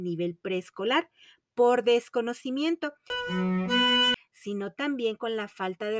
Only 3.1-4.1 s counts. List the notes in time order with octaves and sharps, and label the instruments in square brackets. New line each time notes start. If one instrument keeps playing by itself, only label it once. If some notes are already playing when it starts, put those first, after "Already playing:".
Already playing: [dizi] B4
[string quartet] F#3
[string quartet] B3 [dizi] B4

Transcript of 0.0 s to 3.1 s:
nivel preescolar, por desconocimiento,